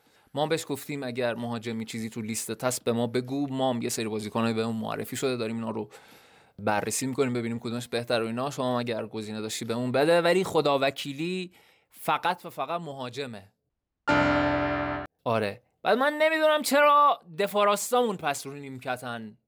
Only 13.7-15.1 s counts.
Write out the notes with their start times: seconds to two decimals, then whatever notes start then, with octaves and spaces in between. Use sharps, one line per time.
14.08 C2 F2 D4 A5 F6